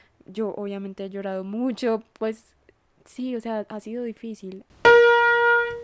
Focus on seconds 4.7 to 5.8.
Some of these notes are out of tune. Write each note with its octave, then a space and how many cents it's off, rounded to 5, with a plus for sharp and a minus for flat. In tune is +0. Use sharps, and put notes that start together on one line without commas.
A#4 +25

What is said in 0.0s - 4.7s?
Yo obviamente he llorado mucho, pues sí, o sea, ha sido difícil.